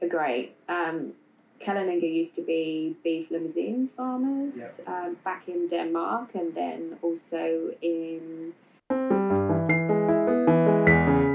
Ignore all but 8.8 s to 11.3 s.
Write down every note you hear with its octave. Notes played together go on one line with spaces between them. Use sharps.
C4
G3
G2
E3
E3 C7
G#3
E4
B3
E3
G#3
E2 B6
C#3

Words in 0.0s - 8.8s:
are great. Um, Kelleninger used to be beef Limousin farmers yep. um, back in Denmark and then also in